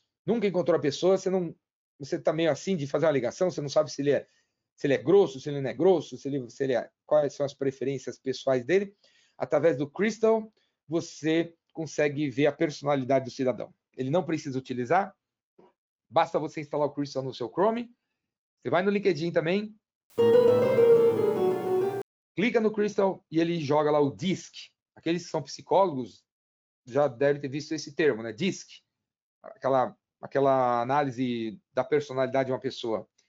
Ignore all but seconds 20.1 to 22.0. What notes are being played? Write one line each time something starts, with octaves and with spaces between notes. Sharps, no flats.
A2 A#4
E3 B4
A2 E5
G3 C5
A2 A#4
E3
A4
A2
G3 G#4
F#3 F#4
F#3 F4
A#2 F#4
A#2 G4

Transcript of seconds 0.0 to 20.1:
nunca encontrou a pessoa, você não você tá meio assim de fazer uma ligação, você não sabe se ele é se ele é grosso, se ele não é grosso, se ele, se ele é, quais são as preferências pessoais dele. Através do Crystal, você consegue ver a personalidade do cidadão. Ele não precisa utilizar, basta você instalar o Crystal no seu Chrome. Você vai no LinkedIn também,